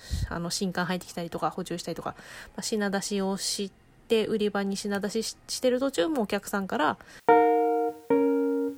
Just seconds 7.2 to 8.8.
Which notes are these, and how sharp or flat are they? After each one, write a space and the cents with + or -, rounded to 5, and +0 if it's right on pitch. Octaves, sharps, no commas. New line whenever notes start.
D#4 +0 A#4 -15 F5 +40
C#4 +0 A#4 +0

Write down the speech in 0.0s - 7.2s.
あの新刊入ってきたりとか補充したりとか、まあ、品出しをして売り場に品出ししてる途中もお客さんから